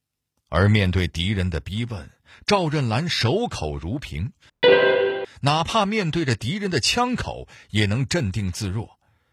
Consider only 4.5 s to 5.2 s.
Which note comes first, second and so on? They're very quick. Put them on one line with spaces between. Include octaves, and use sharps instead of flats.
B4 G4 C5